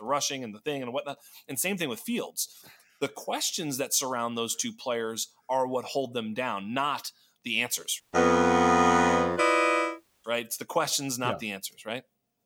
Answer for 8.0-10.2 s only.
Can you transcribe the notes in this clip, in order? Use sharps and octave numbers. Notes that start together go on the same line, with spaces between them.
F2 B3
E4 F4 B4 D5 D#5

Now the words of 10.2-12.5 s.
right? It's the questions, not yeah. the answers, right?